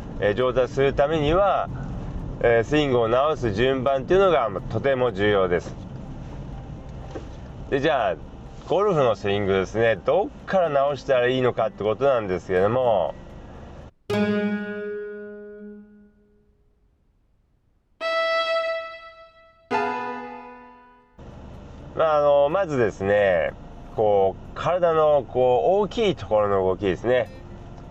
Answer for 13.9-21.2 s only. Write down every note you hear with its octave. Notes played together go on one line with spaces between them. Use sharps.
G#3 G#4
E5
B3 G#4 B4 F5 A5